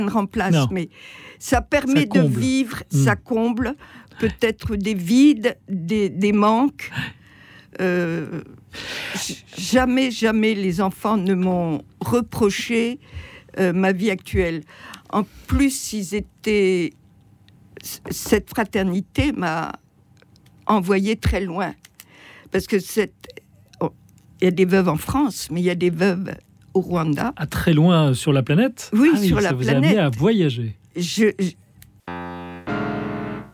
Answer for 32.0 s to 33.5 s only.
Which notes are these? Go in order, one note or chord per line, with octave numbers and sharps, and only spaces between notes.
F2
B1 A2 D3 G#3 F5 F6